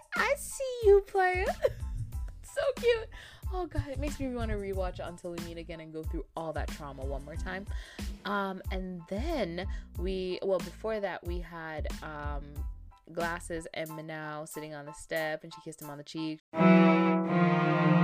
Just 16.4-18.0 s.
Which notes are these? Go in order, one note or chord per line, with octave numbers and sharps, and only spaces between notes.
E3 F#3
D#3 F3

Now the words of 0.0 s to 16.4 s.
I see you, player. so cute. Oh god, it makes me want to rewatch Until We Meet Again and go through all that trauma one more time. Um, and then we, well, before that, we had um, glasses and Manal sitting on the step, and she kissed him on the cheek.